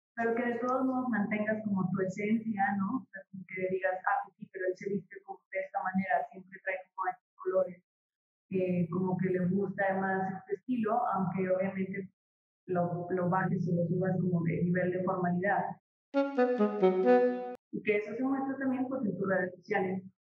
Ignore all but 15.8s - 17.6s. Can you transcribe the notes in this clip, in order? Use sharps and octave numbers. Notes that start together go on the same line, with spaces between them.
C#4
B3
G#3
F#3
B3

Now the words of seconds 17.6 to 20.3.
Y que eso se muestra también pues en tus redes sociales,